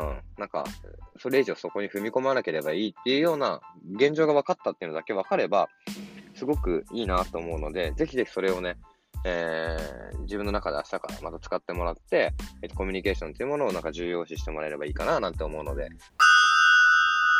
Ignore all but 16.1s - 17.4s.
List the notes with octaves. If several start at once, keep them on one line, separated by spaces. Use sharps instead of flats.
D#6 E6 F#6 G6 F7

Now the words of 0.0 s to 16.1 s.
なんか、それ以上そこに踏み込まなければいいっていうような現状が分かったっていうのだけ分かれば、すごくいいなと思うので、ぜひぜひそれをね、えー、自分の中で明日からまた使ってもらって、えっと、コミュニケーションというものをなんか重要視してもらえればいいかななんて思うので、